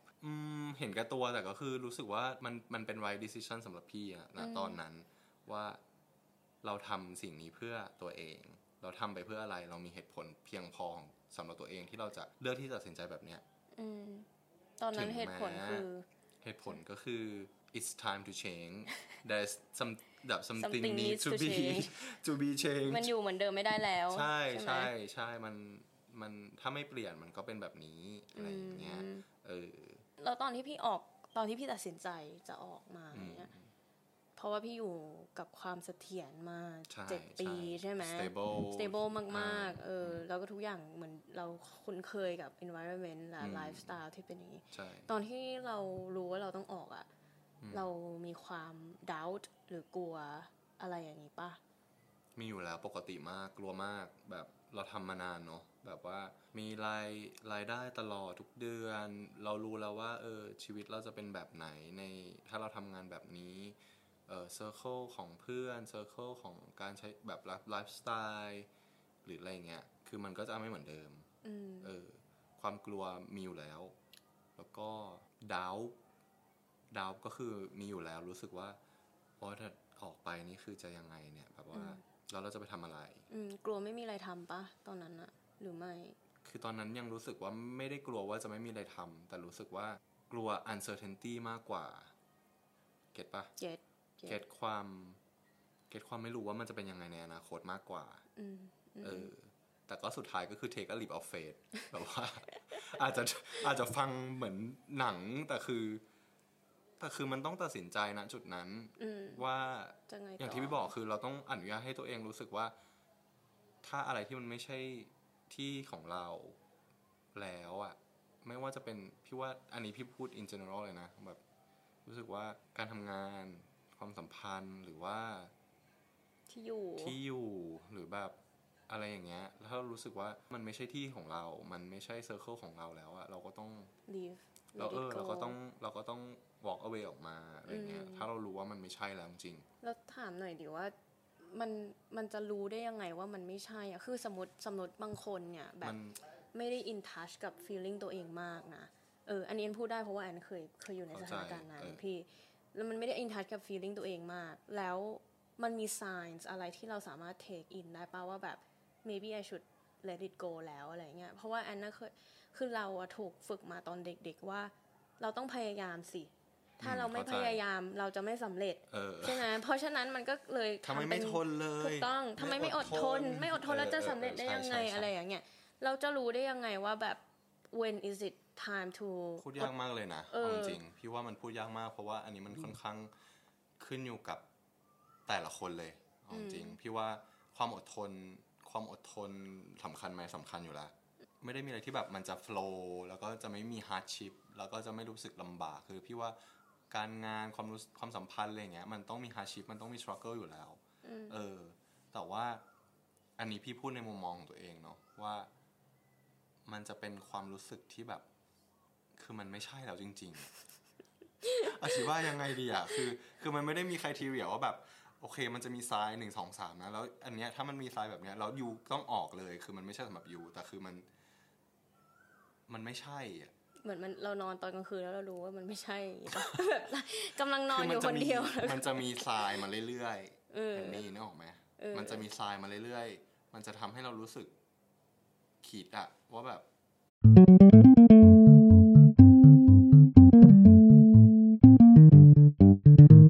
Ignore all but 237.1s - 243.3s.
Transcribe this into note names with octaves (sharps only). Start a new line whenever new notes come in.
A2
F#3
F#3
G3
A2 A3
C4
A#3
A3
F#2
D3
F#2
D3
G2 C4
D3
G2
D3
F#2 C4
A#3
D3 F#3
G3
F#2 A3
D3
A2
A2 C4
A#3
D#3
G2 D3
D3
G2
D3
D3
A2 D#3